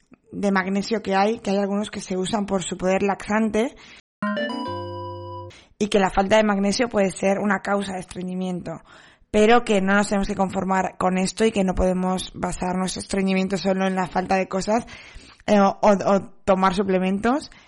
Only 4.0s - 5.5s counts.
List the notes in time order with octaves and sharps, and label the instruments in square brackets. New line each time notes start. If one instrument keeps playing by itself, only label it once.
[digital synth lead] G#3 [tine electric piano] F6 G6
[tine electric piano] A3 A#3 C4 [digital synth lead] D5
[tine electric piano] A#3 C4 D4 [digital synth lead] B5
[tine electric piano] G2 F4 C5